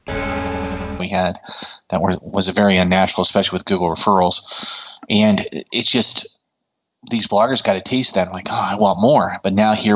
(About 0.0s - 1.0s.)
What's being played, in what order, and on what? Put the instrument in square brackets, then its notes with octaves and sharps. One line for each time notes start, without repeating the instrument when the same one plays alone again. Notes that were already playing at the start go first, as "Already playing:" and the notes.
[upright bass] D#1 G2 [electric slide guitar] G3 G#3 G#4 [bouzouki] C#4 A4 B4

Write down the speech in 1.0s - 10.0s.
we had that were, was a very unnatural, especially with Google referrals. And it's just these bloggers got a taste that I'm like, oh, I want more. But now here